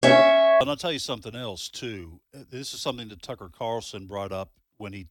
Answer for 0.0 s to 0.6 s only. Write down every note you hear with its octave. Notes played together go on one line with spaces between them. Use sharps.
C#4 C#5 E5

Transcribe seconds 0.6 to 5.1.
and I'll tell you something else too. Uh, This is something that Tucker Carlson brought up when he